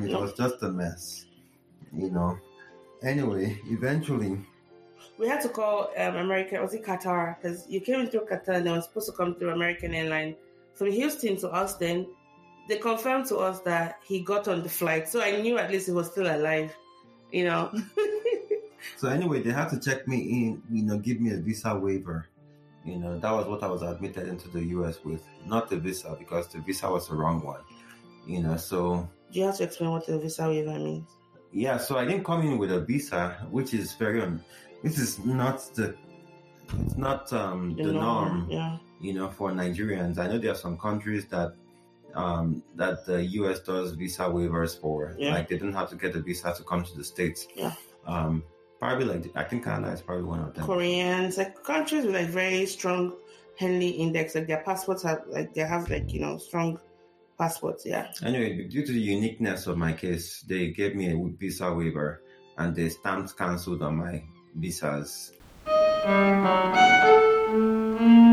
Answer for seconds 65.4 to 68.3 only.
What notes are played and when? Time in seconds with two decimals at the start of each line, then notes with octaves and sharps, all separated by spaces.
65.67 D#5
66.06 G3
66.43 F#3
66.74 F#5
67.04 A4
67.47 A3
67.94 A#3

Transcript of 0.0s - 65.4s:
It was just a mess. You know. Anyway, eventually we had to call um, American, was it Qatar? Because you came through Qatar and they were supposed to come through American airline from Houston to Austin. They confirmed to us that he got on the flight, so I knew at least he was still alive. You know. so anyway, they had to check me in. You know, give me a visa waiver. You know, that was what I was admitted into the U.S. with, not the visa, because the visa was the wrong one. You know, so. Do you have to explain what the visa waiver means? Yeah, so I didn't come in with a visa, which is very un- this is not the it's not um, the, the norm, norm, yeah. you know, for Nigerians. I know there are some countries that um, that the US does visa waivers for. Yeah. Like they don't have to get a visa to come to the States. Yeah. Um, probably like I think Canada is probably one of them. Koreans, like countries with like very strong Henley index, like their passports have like they have like, you know, strong passports, yeah. Anyway, due to the uniqueness of my case, they gave me a visa waiver and they stamped cancelled on my visas.